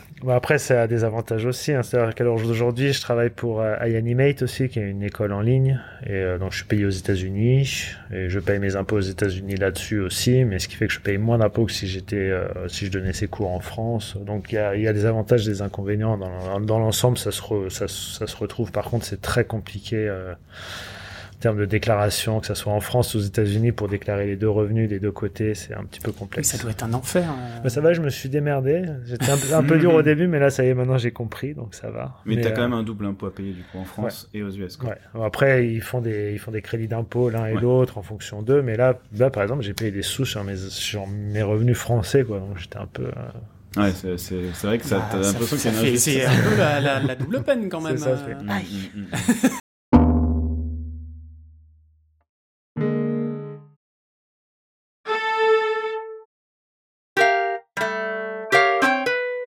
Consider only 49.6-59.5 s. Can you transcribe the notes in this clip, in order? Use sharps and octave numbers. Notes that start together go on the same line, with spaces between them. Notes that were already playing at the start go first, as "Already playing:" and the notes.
D#2 A#3 B3 D4
D3 G#3 A#3
A4
G4 A#4 F5
G3 A3
G4 A#4 C#5 F5
C4 D4 C#5 G5
B4